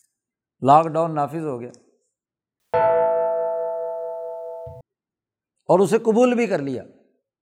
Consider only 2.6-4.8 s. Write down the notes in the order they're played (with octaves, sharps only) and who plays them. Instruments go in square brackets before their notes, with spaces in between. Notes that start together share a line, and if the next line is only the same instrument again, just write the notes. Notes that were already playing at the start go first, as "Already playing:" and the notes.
[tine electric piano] B4 E5 A5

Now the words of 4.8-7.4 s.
اور اسے قبول بھی کر لیا۔